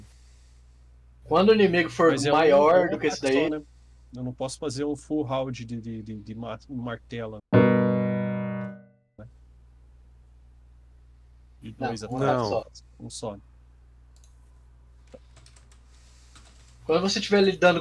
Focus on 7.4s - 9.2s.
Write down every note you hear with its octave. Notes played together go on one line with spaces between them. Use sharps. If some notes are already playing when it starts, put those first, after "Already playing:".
G2 B2 A#4